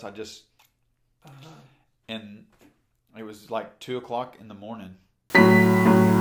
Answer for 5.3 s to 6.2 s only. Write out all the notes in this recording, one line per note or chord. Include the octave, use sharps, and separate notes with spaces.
A2 F#3 B6
A2 F#3